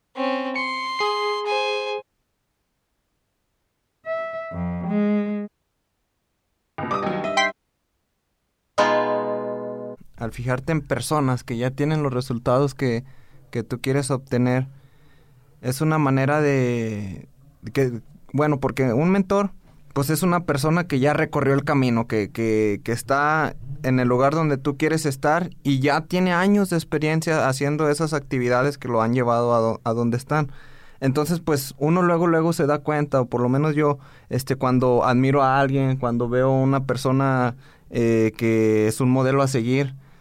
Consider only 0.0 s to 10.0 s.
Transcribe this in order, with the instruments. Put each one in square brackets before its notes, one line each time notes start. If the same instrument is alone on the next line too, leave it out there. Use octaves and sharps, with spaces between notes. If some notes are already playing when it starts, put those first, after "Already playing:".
[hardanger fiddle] C4 C#4
[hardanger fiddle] C6 [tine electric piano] C#7
[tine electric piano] G#4 C7
[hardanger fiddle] C5 G#5
[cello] E5
F2
G#3
[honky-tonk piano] C#2 B2
[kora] G2 [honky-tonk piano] D6 D#6
[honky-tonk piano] D#2 F#3 [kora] D#4 F5
[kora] D#5 [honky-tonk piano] E5
[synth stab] G5 C6 B6
[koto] B2 G#3 B3 D#4 F4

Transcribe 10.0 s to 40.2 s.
al fijarte en personas que ya tienen los resultados que, que tú quieres obtener, es una manera de, de que, bueno, porque un mentor, pues es una persona que ya recorrió el camino, que, que, que está en el lugar donde tú quieres estar y ya tiene años de experiencia haciendo esas actividades que lo han llevado a, do- a donde están. Entonces, pues uno luego luego se da cuenta, o por lo menos yo, este, cuando admiro a alguien, cuando veo una persona eh, que es un modelo a seguir,